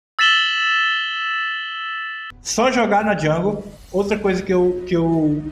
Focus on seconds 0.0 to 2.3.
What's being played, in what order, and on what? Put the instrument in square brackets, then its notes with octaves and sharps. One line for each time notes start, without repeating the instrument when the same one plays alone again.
[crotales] E6 A6 B6 E7 F#7 G7